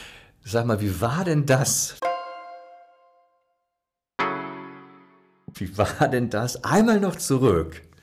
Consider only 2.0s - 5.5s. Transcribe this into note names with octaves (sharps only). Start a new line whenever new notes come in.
C5 F5
C#3 F#3 E4 G#4 A4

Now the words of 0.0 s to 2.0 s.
Sag mal, wie war denn das?